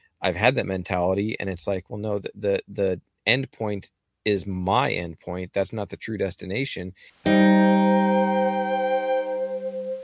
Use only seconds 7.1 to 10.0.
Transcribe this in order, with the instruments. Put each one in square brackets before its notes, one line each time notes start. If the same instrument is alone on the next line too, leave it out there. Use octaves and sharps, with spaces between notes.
[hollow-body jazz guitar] G3 [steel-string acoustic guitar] D#4 [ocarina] C5 [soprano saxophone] G5